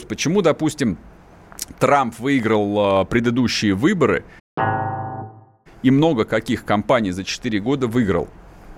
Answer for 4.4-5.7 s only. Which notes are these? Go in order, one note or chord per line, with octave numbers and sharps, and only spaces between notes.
G#1 A2 C3 G#3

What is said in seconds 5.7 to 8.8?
и много каких компаний за 4 года выиграл?